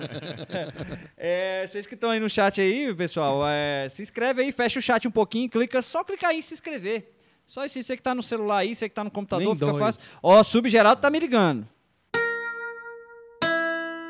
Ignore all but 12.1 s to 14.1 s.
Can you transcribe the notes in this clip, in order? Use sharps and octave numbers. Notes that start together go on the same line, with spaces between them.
A#4
E4